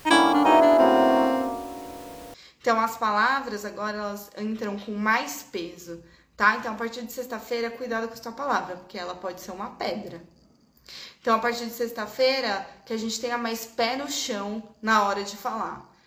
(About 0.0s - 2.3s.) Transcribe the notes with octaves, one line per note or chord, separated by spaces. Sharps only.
D#4
D3 G3 A#3 C#4 E4
D4
F#3 B3 D#4 E4 G#4
D4
A2 F#3 A#3 C4